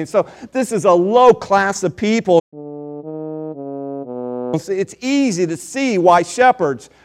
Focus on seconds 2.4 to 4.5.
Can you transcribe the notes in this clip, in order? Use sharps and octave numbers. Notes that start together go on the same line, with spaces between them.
D3
D#3
C#3
B2